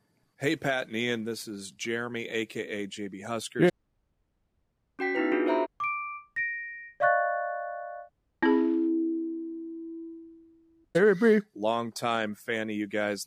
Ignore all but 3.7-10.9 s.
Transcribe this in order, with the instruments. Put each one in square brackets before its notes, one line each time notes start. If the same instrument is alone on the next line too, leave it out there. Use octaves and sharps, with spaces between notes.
[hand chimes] C#4 F#4 G5 B6
B3 D#4 E4 B4
D4 F4 F#4 G#4
A#4 C5 E5 A#5 B5
[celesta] D6 D7
A#6 D7
D5 D#5 F5 C#6 F#6 A6
[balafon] C4 G#4 [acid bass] E4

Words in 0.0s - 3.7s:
Hey, Pat and Ian, this is Jeremy, aka JB Huskers.